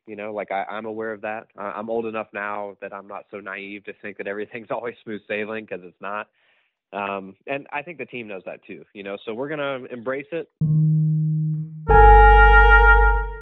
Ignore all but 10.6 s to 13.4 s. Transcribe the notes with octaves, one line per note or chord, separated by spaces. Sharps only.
D#3
G1 A4 A#4 G#5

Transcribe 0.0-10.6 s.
You know, like I, I'm aware of that. I'm old enough now that I'm not so naive to think that everything's always smooth sailing because it's not. Um, and I think the team knows that too. You know, so we're going to embrace it.